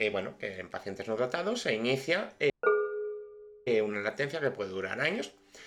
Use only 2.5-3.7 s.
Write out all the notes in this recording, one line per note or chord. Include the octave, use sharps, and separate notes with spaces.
G#4 B4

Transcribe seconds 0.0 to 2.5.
Bueno, en pacientes no tratados se inicia